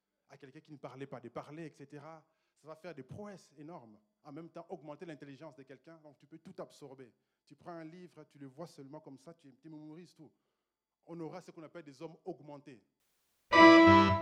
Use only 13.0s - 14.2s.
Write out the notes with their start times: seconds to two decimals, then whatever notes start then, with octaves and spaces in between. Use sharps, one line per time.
13.53 E4 B4 D5 B5
13.87 G2 E5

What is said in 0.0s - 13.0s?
à quelqu'un qui ne parlait pas de parler, etc. Ça va faire des prouesses énormes. En même temps, augmenter l'intelligence de quelqu'un. Donc, tu peux tout absorber. Tu prends un livre, tu le vois seulement comme ça, tu, mémorises tout. On aura ce qu'on appelle des hommes augmentés.